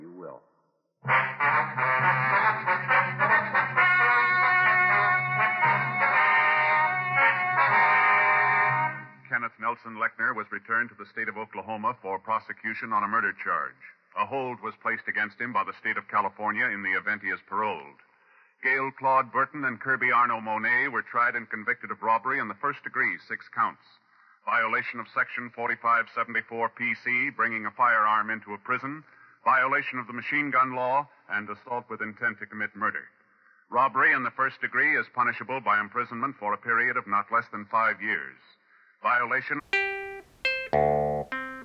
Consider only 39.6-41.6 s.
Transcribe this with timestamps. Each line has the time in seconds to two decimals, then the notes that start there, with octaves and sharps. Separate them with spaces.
39.73 G4
40.45 C5
40.73 D2
41.32 C4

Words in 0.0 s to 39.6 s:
you will. Nelson Lechner was returned to the state of Oklahoma for prosecution on a murder charge. A hold was placed against him by the state of California in the event he is paroled. Gail Claude Burton and Kirby Arno Monet were tried and convicted of robbery in the first degree, six counts. Violation of Section 4574 PC, bringing a firearm into a prison, violation of the machine gun law, and assault with intent to commit murder. Robbery in the first degree is punishable by imprisonment for a period of not less than five years. Violation